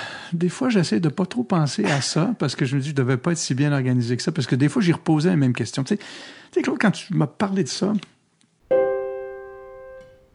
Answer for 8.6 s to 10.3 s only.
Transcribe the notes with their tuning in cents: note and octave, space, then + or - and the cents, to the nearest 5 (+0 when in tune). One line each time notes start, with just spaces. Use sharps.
G4 +0 C5 +0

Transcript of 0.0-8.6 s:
des fois, j'essaie de pas trop penser à ça parce que je me dis je devais pas être si bien organisé que ça parce que des fois, j'y reposais la même question. Tu sais, Claude, quand tu m'as parlé de ça,